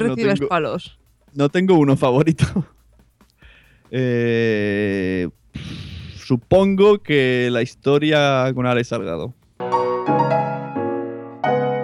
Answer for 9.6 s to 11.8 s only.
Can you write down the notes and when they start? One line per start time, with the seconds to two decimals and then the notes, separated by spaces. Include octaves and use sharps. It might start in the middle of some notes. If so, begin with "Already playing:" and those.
Already playing: B2 F#3 B3
9.72 A#5 C#6
10.06 C#3 E3 G#3 C#4 G#5
10.19 A#5
10.31 E5 G#5
10.76 A#2 A#3 C#4
11.43 C#3 G#3 B3 D#5 F#5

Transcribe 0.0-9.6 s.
No recibes tengo- palos? No tengo uno favorito. Eh, supongo que la historia con Alex Salgado.